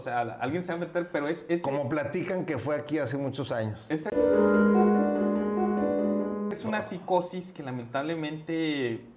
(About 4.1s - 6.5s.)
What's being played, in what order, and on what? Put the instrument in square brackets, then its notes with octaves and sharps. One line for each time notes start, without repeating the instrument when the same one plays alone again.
[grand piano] D4 [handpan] B4
[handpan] A#4
G#4
[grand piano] G#3 [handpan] A#4
[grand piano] G#3
F#4
D4
G#3
G#3
F#4
[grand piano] D4 [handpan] B4
[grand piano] G#3
G#3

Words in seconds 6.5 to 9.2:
es una psicosis que lamentablemente